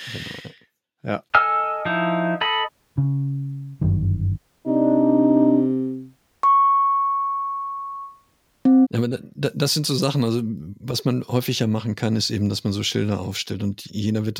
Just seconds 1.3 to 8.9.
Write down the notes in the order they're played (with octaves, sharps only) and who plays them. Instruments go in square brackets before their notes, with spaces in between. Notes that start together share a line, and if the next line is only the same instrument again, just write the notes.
[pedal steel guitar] A4 D#5 G#5 E6 F6
F3 D#4 E4
A4 D#5 B5
[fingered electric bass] C#3
G1 F#2 D#3
[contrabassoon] C3 [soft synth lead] D4 [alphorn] D#4
[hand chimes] C#6
C4